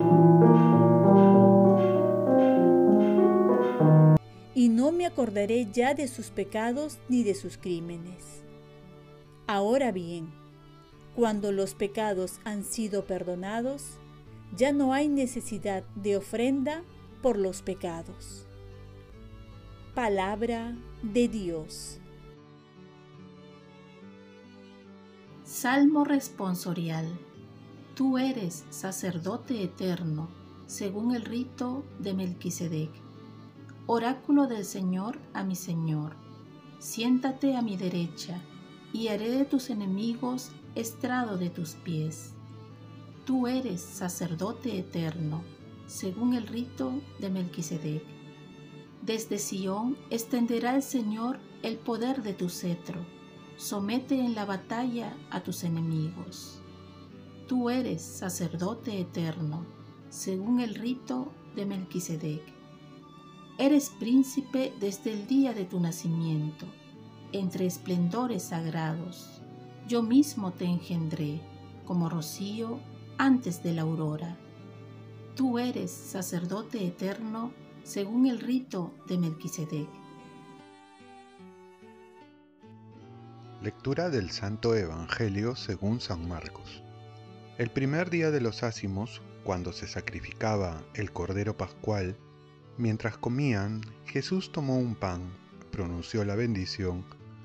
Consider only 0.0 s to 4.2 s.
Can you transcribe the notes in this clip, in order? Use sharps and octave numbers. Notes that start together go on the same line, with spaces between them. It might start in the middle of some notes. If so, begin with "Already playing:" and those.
Already playing: A#2 E3 F3
E3
A#3
A#2
G3
A#2
F#4
D#4
C4
F3
G#3
F#4
B3
D#3